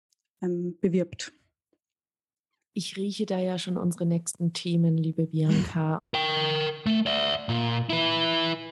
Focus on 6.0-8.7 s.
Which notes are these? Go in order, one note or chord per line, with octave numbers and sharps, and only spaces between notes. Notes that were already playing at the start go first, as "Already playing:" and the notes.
A#4 G5
A3
D5 E5
A#2
E4 B4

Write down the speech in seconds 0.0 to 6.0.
ähm, bewirbt. Ich rieche da ja schon unsere nächsten Themen, liebe Bianca.